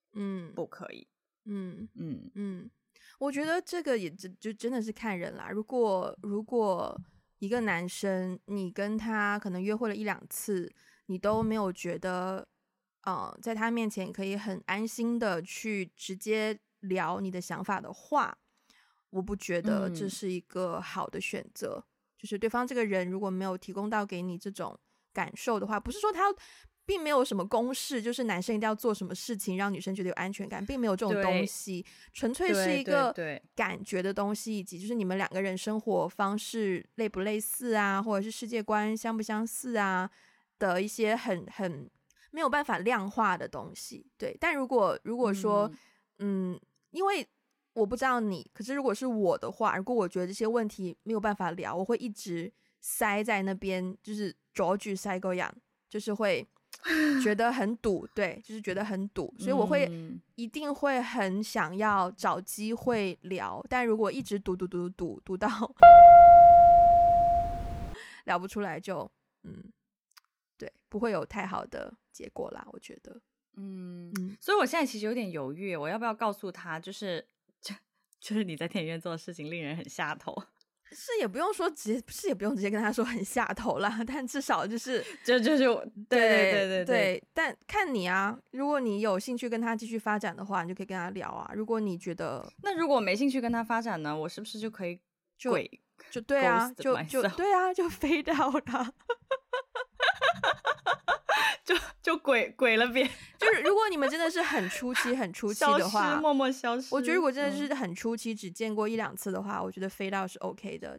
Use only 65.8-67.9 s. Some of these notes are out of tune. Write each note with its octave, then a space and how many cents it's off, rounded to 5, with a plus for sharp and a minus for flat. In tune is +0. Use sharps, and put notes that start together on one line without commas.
F5 -15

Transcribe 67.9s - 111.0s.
聊不出来就，就嗯，对，不会有太好的结果啦，我觉得，嗯嗯，所以我现在其实有点犹豫，我要不要告诉他，就是。就是你在电影院做的事情令人很下头，是也不用说直接，是也不用直接跟他说很下头啦，但至少就是就就就对对对对对，对，但看你啊，如果你有兴趣跟他继续发展的话，你就可以跟他聊啊。如果你觉得那如果没兴趣跟他发展呢，我是不是就可以就就对啊，就就对啊，就飞掉了。就就鬼鬼了别，就是如果你们真的是很初期很初期的话，默默消失。我觉得如果真的是很初期，只见过一两次的话，嗯、我觉得飞到是 OK 的。